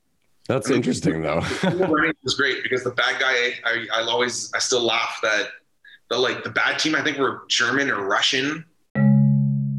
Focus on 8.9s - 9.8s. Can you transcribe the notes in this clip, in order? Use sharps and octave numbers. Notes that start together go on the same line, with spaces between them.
C#3 G#3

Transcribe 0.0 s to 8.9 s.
That's interesting though. running was great because the bad guy, I, I always, I still laugh that the like the bad team, I think were German or Russian,